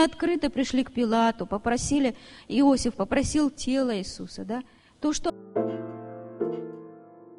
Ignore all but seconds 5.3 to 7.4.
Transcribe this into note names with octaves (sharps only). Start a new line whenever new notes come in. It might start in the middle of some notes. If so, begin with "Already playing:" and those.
Already playing: A2 G3
A#2 A3 E4 A4 C5
E3 A#3 F4 A4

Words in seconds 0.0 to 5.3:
открыто пришли к Пилату, попросили, Иосиф попросил тело Иисуса, да? то, что